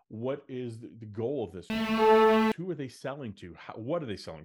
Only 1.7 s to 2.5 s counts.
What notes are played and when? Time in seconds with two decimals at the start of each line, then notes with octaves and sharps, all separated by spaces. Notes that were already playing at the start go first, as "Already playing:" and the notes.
Already playing: A3
1.99 A4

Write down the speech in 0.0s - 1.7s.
What is the, the goal of this?